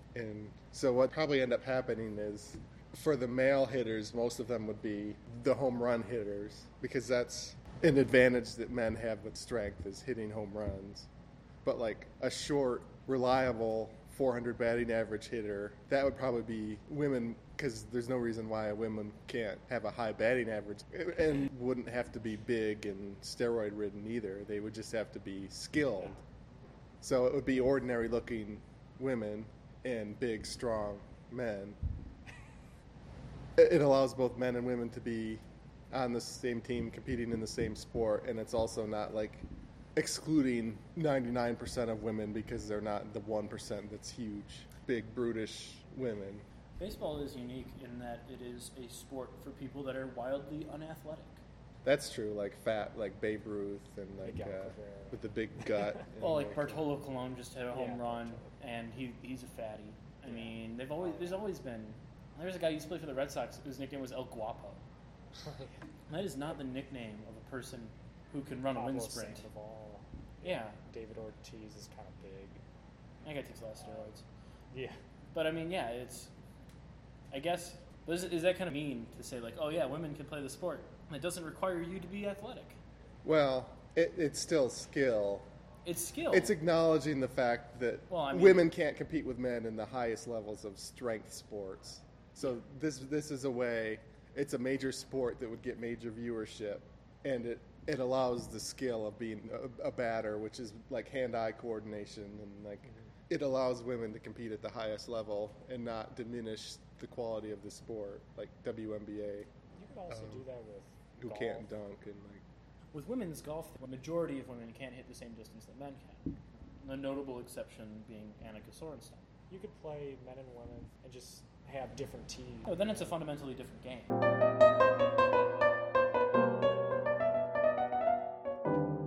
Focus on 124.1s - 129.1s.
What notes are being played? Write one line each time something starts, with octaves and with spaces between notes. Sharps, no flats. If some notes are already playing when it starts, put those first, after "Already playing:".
Already playing: A#2 G3 C4
D5
D#5
D#5
C5
C#5
C5
B4
D5
C5
B4
B2 G3 A#3 C5
C#5
C5
D5
E5
E5
D5
D#5
F#5
F#5
E5
F5
C#5
D#2 D3 G3 C4 B4